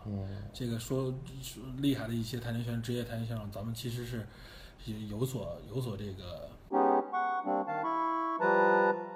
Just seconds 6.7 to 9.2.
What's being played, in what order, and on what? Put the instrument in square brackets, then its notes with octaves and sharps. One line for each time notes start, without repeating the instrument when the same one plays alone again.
[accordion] G#3 B3 C#4 D#4 G4
F#5 C#6
G3 A#3 C4 D4
D#3 F5 A5
E4 B5 C#6
F3 G3 B4 A5 A#5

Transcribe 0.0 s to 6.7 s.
嗯这个说说厉害的一些泰拳选手，职业泰拳选手，咱们其实是有有所有所这个